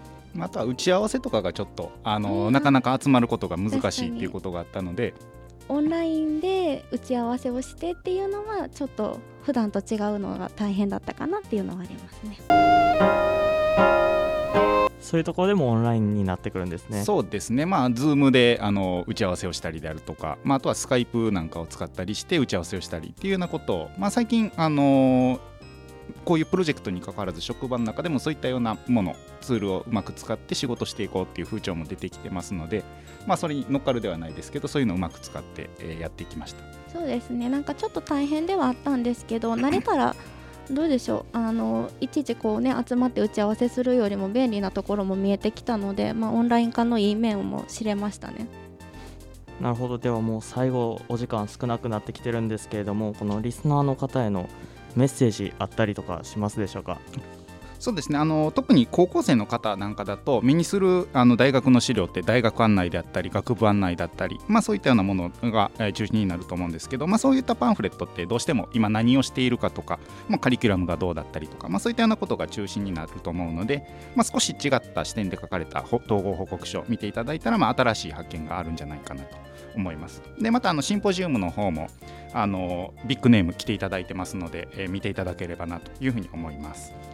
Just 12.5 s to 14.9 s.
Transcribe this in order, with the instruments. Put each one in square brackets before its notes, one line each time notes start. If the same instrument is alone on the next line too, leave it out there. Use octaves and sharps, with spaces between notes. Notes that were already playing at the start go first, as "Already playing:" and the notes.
Already playing: [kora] G2 D#3 G#3 C#4 [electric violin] F5
[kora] G3 C#4 F4 C5 [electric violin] D#5
[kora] G3 C#4 F4
[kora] G#3 C4 D#4 G#4 [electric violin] C5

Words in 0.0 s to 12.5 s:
また打ち合わせとかがちょっとあの、なかなか集まることが難しいっていうことがあったのでオンラインで打ち合わせをしてっていうのはちょっと普段と違うのが大変だったかなっていうのはありますね。